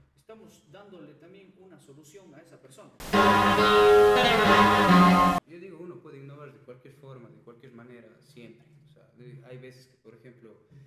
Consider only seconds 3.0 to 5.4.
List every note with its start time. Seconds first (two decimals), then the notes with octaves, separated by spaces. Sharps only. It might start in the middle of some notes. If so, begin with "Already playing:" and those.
3.13 G2 G3
3.57 G#2 G#3
4.15 B3
4.23 A#3
4.31 A3
4.37 G#3
4.45 G2 G3
4.88 F2 F3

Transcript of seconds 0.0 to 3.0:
estamos dándole también una solución a esa persona.